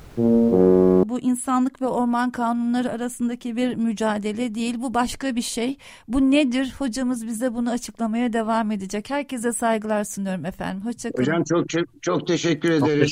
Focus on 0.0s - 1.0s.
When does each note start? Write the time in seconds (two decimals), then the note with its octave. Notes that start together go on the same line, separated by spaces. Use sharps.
0.18 A#2
0.52 F#2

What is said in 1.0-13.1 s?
Bu insanlık ve orman kanunları arasındaki bir mücadele değil. Bu başka bir şey. Bu nedir? Hocamız bize bunu açıklamaya devam edecek. Herkese saygılar sunuyorum efendim. Hoşçakalın. Hocam çok çok, çok teşekkür ederiz.